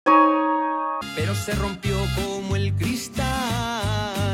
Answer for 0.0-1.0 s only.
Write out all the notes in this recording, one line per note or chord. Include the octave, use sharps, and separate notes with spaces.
D#4 C#5 G#5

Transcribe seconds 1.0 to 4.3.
pero se rompió como el cristal.